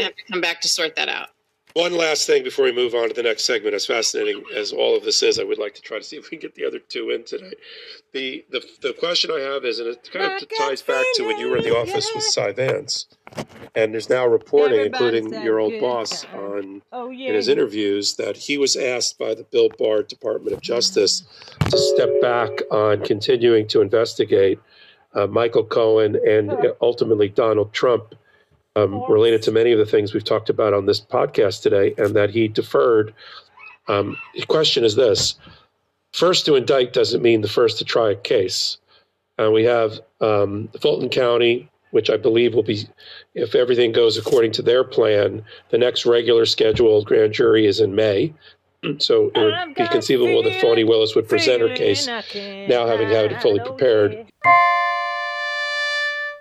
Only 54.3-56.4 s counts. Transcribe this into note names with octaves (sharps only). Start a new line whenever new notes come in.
D5 F5 C6 C7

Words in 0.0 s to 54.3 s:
have to come back to sort that out. One last thing before we move on to the next segment, as fascinating as all of this is, I would like to try to see if we can get the other two in today. The the, the question I have is, and it kind of ties back to when you were in the office with Cy Vance, and there's now reporting, Everybody's including your old boss time. on Oh, yeah. in his interviews, that he was asked by the Bill Barr Department of Justice to step back on continuing to investigate uh, Michael Cohen and ultimately Donald Trump um, related to many of the things we've talked about on this podcast today, and that he deferred. Um, the question is this first to indict doesn't mean the first to try a case. Uh, we have um, Fulton County, which I believe will be, if everything goes according to their plan, the next regular scheduled grand jury is in May. So it would be conceivable that Fani Willis would present her case now having had it fully prepared